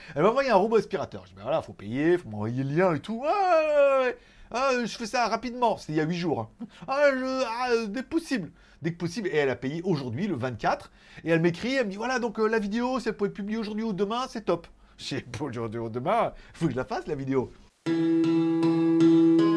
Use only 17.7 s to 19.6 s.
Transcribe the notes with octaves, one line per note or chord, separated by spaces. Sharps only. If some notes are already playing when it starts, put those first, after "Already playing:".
E3
E3
E3
E3
G#3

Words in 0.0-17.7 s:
Elle m'a envoyé un robot aspirateur. Je dis ben voilà, faut payer, faut m'envoyer le lien et tout. Ah, je fais ça rapidement. C'était il y a 8 jours. Hein. Ah, je, ah, dès que possible. Dès que possible. Et elle a payé aujourd'hui, le 24. Et elle m'écrit, elle me dit voilà, donc euh, la vidéo, si elle peut être publiée aujourd'hui ou demain, c'est top. Je sais, aujourd'hui ou demain, il faut que je la fasse la vidéo.